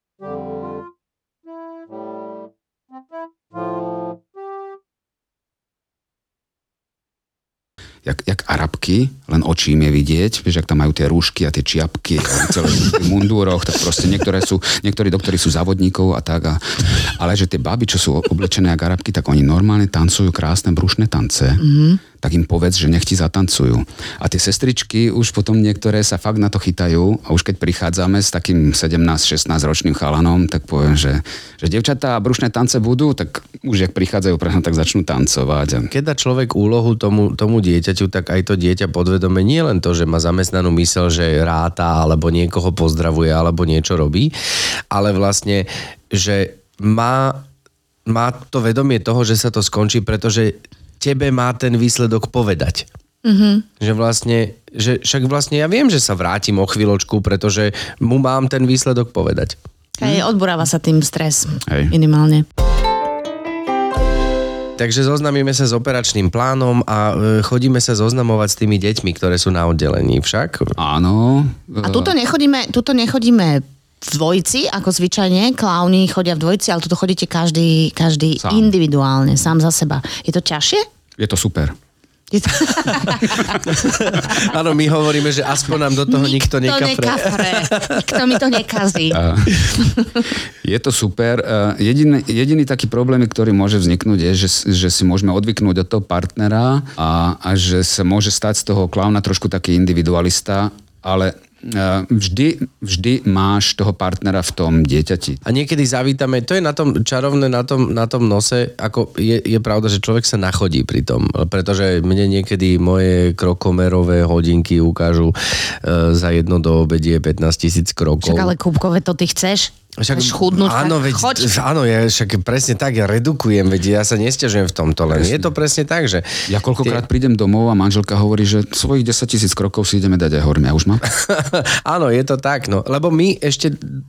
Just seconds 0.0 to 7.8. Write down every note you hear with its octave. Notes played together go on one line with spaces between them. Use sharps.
F2 D3 G3 G4
F4
E4
A2 G3
C4
E4
A2 F3 F4
G4